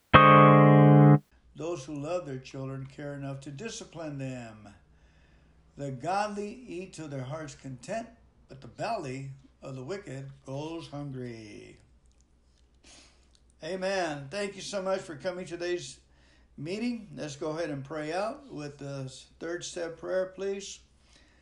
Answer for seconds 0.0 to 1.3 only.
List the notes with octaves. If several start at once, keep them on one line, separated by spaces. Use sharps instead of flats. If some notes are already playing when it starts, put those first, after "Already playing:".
D3 G#3 C5 C#6 D#6